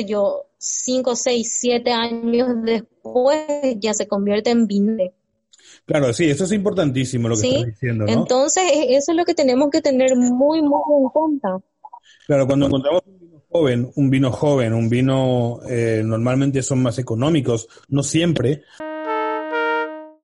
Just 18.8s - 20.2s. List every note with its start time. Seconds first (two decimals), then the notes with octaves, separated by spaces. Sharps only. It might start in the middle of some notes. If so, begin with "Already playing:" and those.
Already playing: D#4
19.07 A4
19.52 A#4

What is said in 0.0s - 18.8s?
yo, 5, 6, 7 años después, ya se convierte en vino. Claro, sí, eso es importantísimo lo que estás diciendo. ¿no? Entonces, e, eso es lo que tenemos que tener muy, muy en cuenta. Claro, cuando encontramos un vino joven, un vino joven, un vino eh, normalmente son más económicos, no siempre,